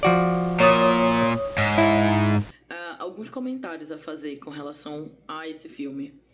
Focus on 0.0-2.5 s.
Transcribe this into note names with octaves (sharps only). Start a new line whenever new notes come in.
F3 F#4 D5
A#2 C#5 D#6
G#2
E4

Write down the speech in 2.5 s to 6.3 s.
ah, alguns comentários a fazer com relação a esse filme.